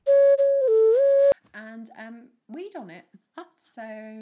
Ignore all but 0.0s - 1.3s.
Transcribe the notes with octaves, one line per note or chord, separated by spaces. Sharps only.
C#5
C#5
C5
A4
C#5